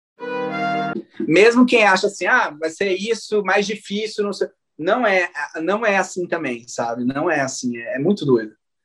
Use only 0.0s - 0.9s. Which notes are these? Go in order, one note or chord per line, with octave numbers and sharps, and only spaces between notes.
D#3 G3 C4 B4
F5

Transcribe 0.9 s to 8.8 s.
Mesmo quem acha assim, ah, vai ser isso, mais difícil, não sei. Não é, não é assim também, sabe? Não é assim. É, é muito doido.